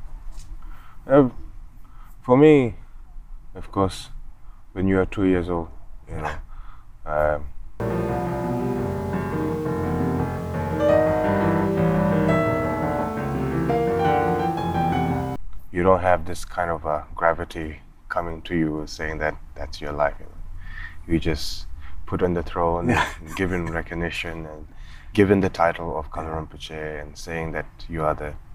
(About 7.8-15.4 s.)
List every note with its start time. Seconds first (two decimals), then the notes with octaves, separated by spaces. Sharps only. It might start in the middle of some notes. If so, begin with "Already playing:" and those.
Already playing: A#1 A2 G3 A#3
7.90 F3
8.09 C2
8.26 C2
8.44 B2
8.60 G3
8.78 F#1
8.96 F#1
9.13 F#2
9.32 D#3
9.49 D#3
9.65 F1
9.83 E2
10.01 C3
10.19 F1
10.36 F1
10.54 D#2
10.71 D#3
10.80 D5
10.89 G#1 D#5
11.06 G#1
11.24 G2
11.41 E3
11.59 G3
11.77 A1
11.94 G2
12.11 D#3
12.28 E1 E5
12.46 E1
12.64 D#2
12.82 D3
12.99 A3
13.17 C#2
13.35 C3
13.51 E3
13.69 A#3 F5
13.87 F#2
13.99 G5
14.05 D3 F#5
14.21 F3
14.39 E3 G5
14.57 F1 G#5
14.74 E2 G5
14.92 C3 F#5
15.10 C2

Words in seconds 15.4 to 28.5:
you don't have this kind of uh, gravity coming to you saying that that's your life. You, know. You just put on the throne, and given recognition, and given the title of Kalu Rinpoche, and saying that you are the,